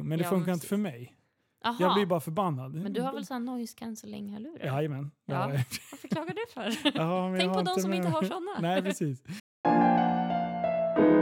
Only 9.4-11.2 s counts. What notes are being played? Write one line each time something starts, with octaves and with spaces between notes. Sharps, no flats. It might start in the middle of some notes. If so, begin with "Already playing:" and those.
F3 A#3 D4 F4 G#5
G5
F#5
F5
E5
F3 G#3 B3 D#4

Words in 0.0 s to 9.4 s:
Men det Ja, funkar men inte för mig. Aha. Jag blir bara förbannad. Men du har väl sån noise cancelling hörlurar? Jajamän. Ja. Ja. Varför klagar du för? Ja, Tänk på de som med inte har såna. Nej, precis.